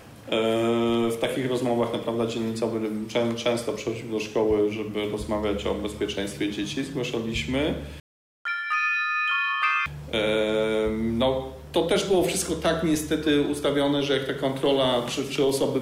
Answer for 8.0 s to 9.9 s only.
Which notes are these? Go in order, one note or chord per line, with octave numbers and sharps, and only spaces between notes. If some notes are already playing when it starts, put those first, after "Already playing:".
F6 A6 D7
D#6 A6 D#7
C#6 F6 G7
D6 D#6 G6 C7 D7 E7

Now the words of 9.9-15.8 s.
E, no, to też było wszystko tak niestety ustawione, że jak ta kontrola, czy, czy osoby